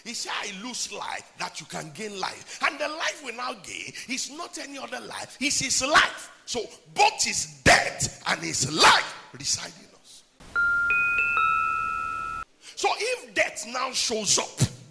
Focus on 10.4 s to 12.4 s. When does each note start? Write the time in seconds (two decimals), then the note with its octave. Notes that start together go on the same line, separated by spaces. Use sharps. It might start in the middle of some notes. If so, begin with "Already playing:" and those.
10.56 F6
10.90 D#7
11.18 E7
11.37 E6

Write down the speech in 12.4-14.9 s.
So, if death now shows up,